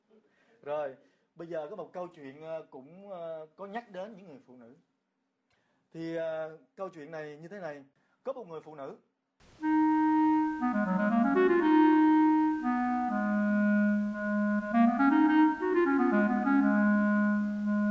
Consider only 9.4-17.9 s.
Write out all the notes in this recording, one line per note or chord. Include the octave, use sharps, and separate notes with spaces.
D#4
B3
G#3
F#3
G#3
A#3
C#4
F#4
F4
D#4
B3
G#3
G#3
G#3
A#3
B3
C#4
D#4
D#4
F#4
F4
C#4
B3
G#3
B3
C#4
G#3
G#3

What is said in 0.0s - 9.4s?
Rồi bây giờ có một câu chuyện ờ, cũng ờ, có nhắc đến những người phụ nữ. Thì uh, câu chuyện này như thế này. Có một người phụ nữ